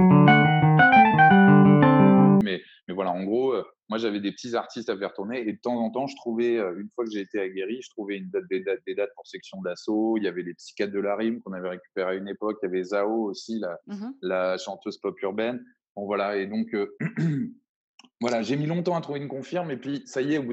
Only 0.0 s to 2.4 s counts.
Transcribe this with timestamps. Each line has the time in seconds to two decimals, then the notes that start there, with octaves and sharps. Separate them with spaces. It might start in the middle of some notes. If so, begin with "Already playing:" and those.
Already playing: F#3
0.11 D3
0.28 A3 F#5
0.44 D#3
0.62 D#3
0.79 C4 F#5
0.92 A3 G5
1.05 A5
1.13 D#3
1.19 G5
1.30 G3 F#5
1.48 D3
1.65 D3
1.82 C4 A5
2.00 G3
2.17 D3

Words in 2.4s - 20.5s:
mais mais voilà. En gros, euh, moi j'avais des petits artistes à faire tourner et de temps en temps, je trouvais une fois que j'ai été aguerri, je trouvais une date, des dates des dates pour section d'assaut. Il y avait les psychiatres de la rime qu'on avait récupéré à une époque. Il y avait Zao aussi, la mm-hmm. la chanteuse pop urbaine. Bon voilà. Et donc voilà, j'ai mis longtemps à trouver une confirme et puis ça y est, au bout